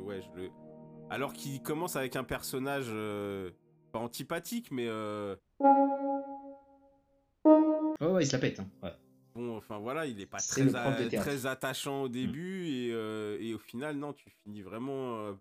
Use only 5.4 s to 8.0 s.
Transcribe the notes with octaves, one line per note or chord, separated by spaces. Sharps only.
C#4
D#4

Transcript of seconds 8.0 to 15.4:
Ouais, ouais, il se la pète. Hein. Ouais. bon, enfin voilà, il est pas très a- très attachant au début et euh, et au final non, tu finis vraiment euh,